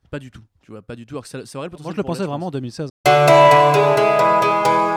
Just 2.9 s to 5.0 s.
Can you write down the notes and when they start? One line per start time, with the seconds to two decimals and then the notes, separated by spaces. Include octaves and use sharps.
3.06 D3 F#4
3.28 D4 E4
3.51 D3
3.74 G#3
3.97 G#3
4.19 E3
4.42 G#3
4.65 E3